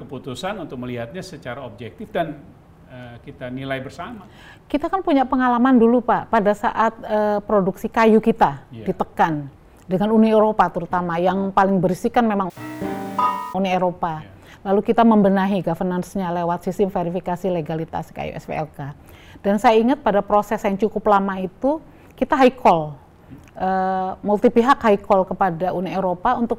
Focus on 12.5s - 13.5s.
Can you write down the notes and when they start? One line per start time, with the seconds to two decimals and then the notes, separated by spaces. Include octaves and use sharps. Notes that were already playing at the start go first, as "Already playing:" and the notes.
12.57 B1 E5
12.81 A1 B2 D3 G3
13.18 A#3 A4 A#5 B5 D#6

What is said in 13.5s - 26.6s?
Uni Eropa. Yeah. Lalu kita membenahi governance-nya lewat sistem verifikasi legalitas kayak SVLK. Dan saya ingat pada proses yang cukup lama itu kita high call, uh, multi pihak high call kepada Uni Eropa untuk